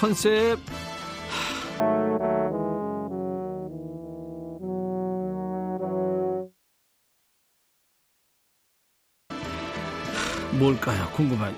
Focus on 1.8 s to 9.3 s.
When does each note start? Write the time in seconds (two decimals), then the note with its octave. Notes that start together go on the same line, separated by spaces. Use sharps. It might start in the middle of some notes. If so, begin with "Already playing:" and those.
Already playing: G#2 D#3 F#3 A3
2.20 D#2 D#3 F#3 A3
2.50 E3 G#3
2.80 F#2 C#3 E3
3.09 F#3
3.41 D#2 D#3
3.70 E3
4.00 D#2 D#3
4.60 E2 B2 F#3
5.20 D#2 D#3
5.80 F#2 E3 F#3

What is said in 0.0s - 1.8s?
컨셉